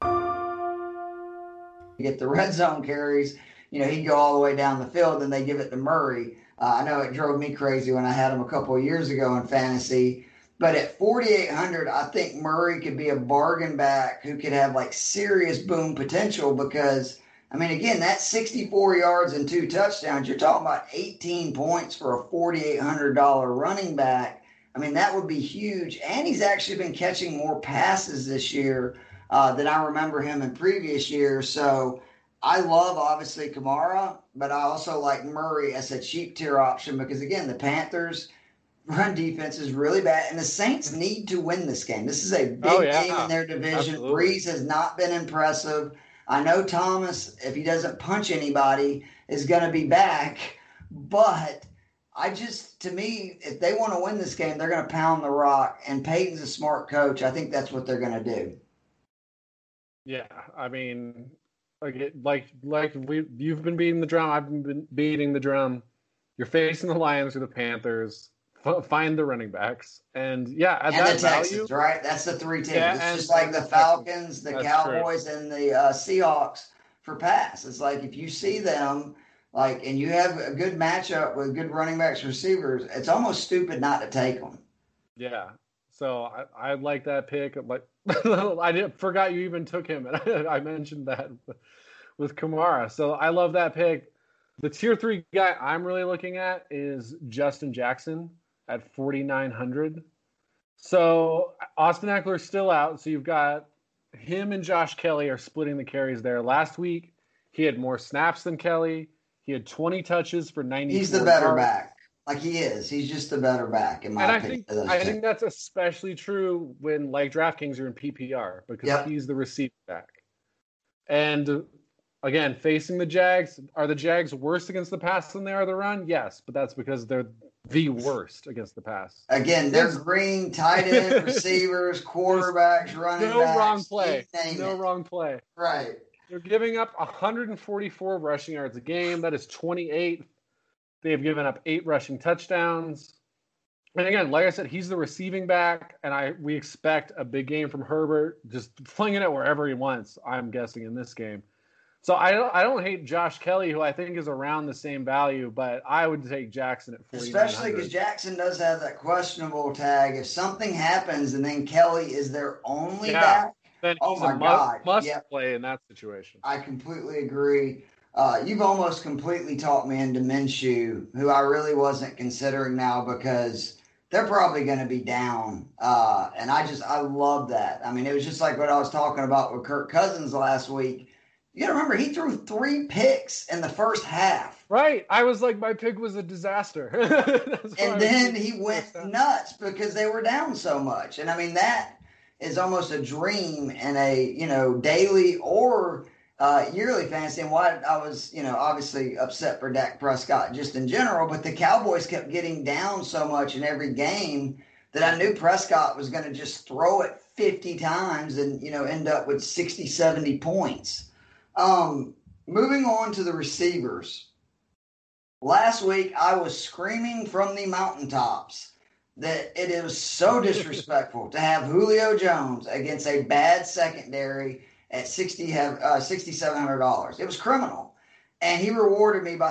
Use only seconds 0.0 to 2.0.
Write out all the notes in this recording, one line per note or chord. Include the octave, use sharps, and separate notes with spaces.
F4 D6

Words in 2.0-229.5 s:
get the red zone carries. You know, he'd go all the way down the field, and they give it to Murray. Uh, I know it drove me crazy when I had him a couple of years ago in fantasy. But at 4,800, I think Murray could be a bargain back who could have like serious boom potential because, I mean, again, that's 64 yards and two touchdowns. You're talking about 18 points for a $4,800 running back. I mean, that would be huge. And he's actually been catching more passes this year uh, than I remember him in previous years. So I love obviously Kamara, but I also like Murray as a cheap tier option because again, the Panthers run defense is really bad, and the Saints need to win this game. This is a big oh, yeah. game in their division. Absolutely. Brees has not been impressive. I know Thomas, if he doesn't punch anybody, is going to be back, but I just, to me, if they want to win this game, they're going to pound the rock. And Payton's a smart coach. I think that's what they're going to do. Yeah, I mean, like like like we you've been beating the drum. I've been beating the drum. You're facing the Lions or the Panthers. F- find the running backs, and yeah, at and that the Texans, value, right? That's the three teams. Yeah, it's just like the Falcons, the Cowboys, true. and the uh, Seahawks for pass. It's like if you see them, like, and you have a good matchup with good running backs, receivers, it's almost stupid not to take them. Yeah. So I, I like that pick. Like I did, forgot you even took him, and I, I mentioned that with Kamara. So I love that pick. The tier three guy I'm really looking at is Justin Jackson at 4,900. So Austin Ekeler's still out. So you've got him and Josh Kelley are splitting the carries there. Last week, he had more snaps than Kelley. He had 20 touches for 90. He's the better yards. back. Like he is. He's just the better back in my and opinion. I think I think that's especially true when like DraftKings are in PPR because yep. he's the receiver back. And again, facing the Jags, are the Jags worse against the pass than they are the run? Yes, but that's because they're the worst against the pass. Again, they're green tight end receivers, quarterbacks, running no backs. wrong play. No it. wrong play. Right. They're giving up 144 rushing yards a game. That is 28. They have given up eight rushing touchdowns. And again, like I said, he's the receiving back, and I we expect a big game from Herbert, just flinging it wherever he wants. I'm guessing in this game. So I don't I don't hate Josh Kelley, who I think is around the same value, but I would take Jackson at 40. Especially because Jackson does have that questionable tag. If something happens and then Kelley is their only yeah, back, then oh my god, must yep. play in that situation. I completely agree. Uh, you've almost completely talked me into Minshew, who I really wasn't considering now because they're probably going to be down. Uh, and I just, I love that. I mean, it was just like what I was talking about with Kirk Cousins last week. You got to remember, he threw three picks in the first half. Right. I was like, my pick was a disaster. and then he went nuts because they were down so much. And I mean, that is almost a dream in a, you know, daily or uh, yearly fantasy. And why I was, you know, obviously upset for Dak Prescott just in general, but the Cowboys kept getting down so much in every game that I knew Prescott was going to just throw it 50 times and, you know, end up with 60, 70 points. Um, moving on to the receivers. Last week, I was screaming from the mountaintops that it is so disrespectful to have Julio Jones against a bad secondary at 60 have uh, $6700 it was criminal. And he rewarded me by